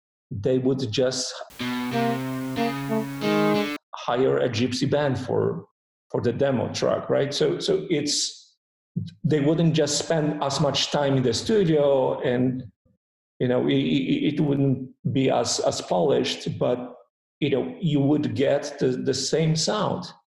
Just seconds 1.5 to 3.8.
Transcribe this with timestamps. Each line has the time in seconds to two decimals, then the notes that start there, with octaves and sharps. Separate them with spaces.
1.61 B2
1.92 C3 A#3
2.57 C#3 A#3
2.89 A3
3.22 D#3 G#3
3.55 D3